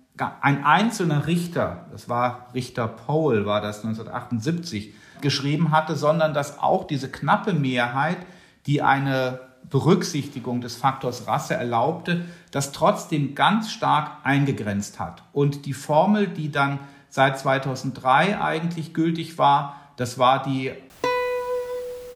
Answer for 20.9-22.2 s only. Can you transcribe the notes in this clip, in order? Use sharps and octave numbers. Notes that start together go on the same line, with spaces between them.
B4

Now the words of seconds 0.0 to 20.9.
ein einzelner Richter, das war Richter Powell, war das 1978, geschrieben hatte, sondern dass auch diese knappe Mehrheit, die eine Berücksichtigung des Faktors Rasse erlaubte, das trotzdem ganz stark eingegrenzt hat. Und die Formel, die dann seit 2003 eigentlich gültig war, das war die